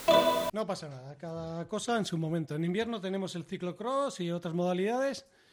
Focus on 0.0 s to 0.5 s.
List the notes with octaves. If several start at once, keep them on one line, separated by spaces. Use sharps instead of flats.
E4 B4 D5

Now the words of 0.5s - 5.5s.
No pasa nada, cada cosa en su momento. En invierno tenemos el ciclocross y otras modalidades